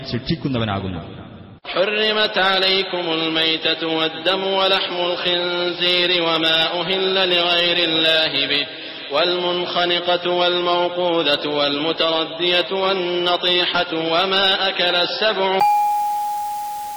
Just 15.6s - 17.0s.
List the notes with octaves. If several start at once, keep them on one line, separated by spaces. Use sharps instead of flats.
G#5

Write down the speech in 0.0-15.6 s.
ശിക്ഷിക്കുന്നവനാകുന്നു حرمت عليكم الميتة والدم ولحم الخنزير وما أهل لغير الله به والمنخنقة والموقوذة والمتردية والنطيحة وما أكل السبع